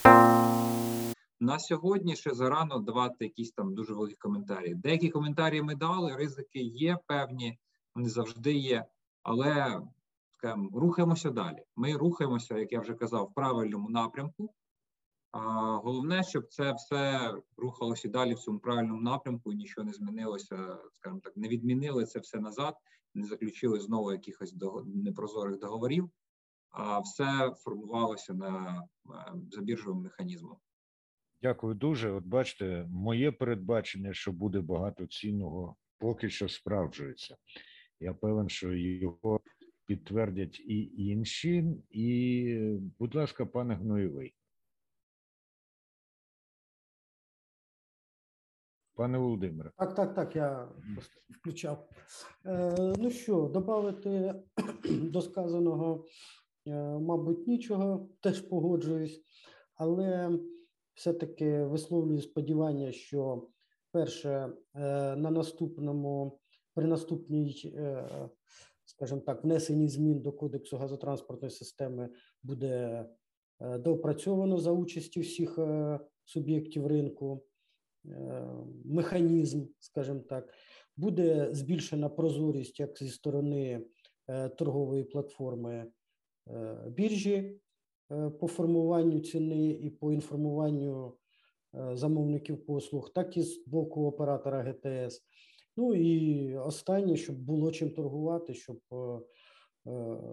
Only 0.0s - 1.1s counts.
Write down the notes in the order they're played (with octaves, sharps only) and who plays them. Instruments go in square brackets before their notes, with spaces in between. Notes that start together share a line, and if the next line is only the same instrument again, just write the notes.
[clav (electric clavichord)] A#2 C4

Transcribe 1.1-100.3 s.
На сьогодні ще зарано давати якісь там дуже великі коментарі. Деякі коментарі ми дали, ризики є певні, вони завжди є, але скажімо, рухаємося далі. Ми рухаємося, як я вже казав, в правильному напрямку. Головне, щоб це все рухалося далі в цьому правильному напрямку, і нічого не змінилося, скажімо так, не відмінили це все назад, не заключили знову якихось непрозорих договорів, а все формувалося на е, забіржовим механізмом. Дякую дуже. От бачите, моє передбачення, що буде багато цінного, поки що справджується. Я певен, що його підтвердять і інші. І, будь ласка, пане Гноєвий. Пане Володимире. Так, так, так, я включав. Е, Ну що, додати до сказаного, е, мабуть, нічого, теж погоджуюсь, але все-таки висловлюю сподівання, що перше е, на наступному, при наступній, скажімо так, внесенні змін до Кодексу газотранспортної системи буде доопрацьовано за участю всіх суб'єктів ринку. Е, механізм, скажімо так, буде збільшена прозорість як зі сторони торгової платформи біржі по формуванню ціни і по інформуванню замовників послуг, так і з боку оператора ГТС. Ну і останнє, щоб було чим торгувати, щоб